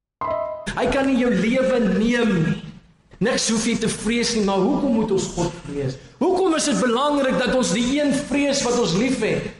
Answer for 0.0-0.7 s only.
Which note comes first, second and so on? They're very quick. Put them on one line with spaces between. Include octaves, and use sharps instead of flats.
C6 B5 E5 D#5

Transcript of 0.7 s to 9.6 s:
Hy kan nie jou lewe neem nie. Niks hoef jy te vrees nie, maar hoekom moet ons God vrees? Hoekom is dit belangrik dat ons die een vrees wat ons liefhet?